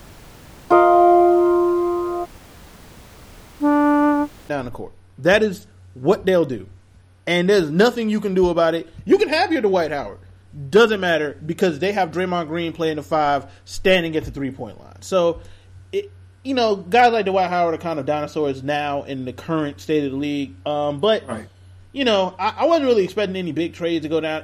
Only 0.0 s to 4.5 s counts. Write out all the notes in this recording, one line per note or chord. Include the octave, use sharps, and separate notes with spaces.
F4 A#4 D#5
D4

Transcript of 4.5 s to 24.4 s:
down the court. That is what they'll do. And there's nothing you can do about it. You can have your Dwight Howard. Doesn't matter because they have Draymond Green playing the five, standing at the three point line. So, it, you know, guys like Dwight Howard are kind of dinosaurs now in the current state of the league. Um, but right. you know, I, I wasn't really expecting any big trades to go down.